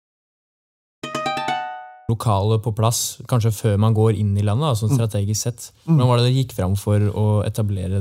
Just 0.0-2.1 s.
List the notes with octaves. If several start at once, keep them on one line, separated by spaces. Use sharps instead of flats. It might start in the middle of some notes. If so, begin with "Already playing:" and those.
D#5
D#5
G5
A5
F#5